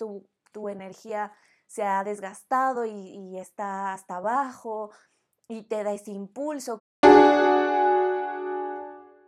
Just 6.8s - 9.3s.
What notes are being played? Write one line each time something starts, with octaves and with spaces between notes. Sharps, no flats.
D4 F#4 G#4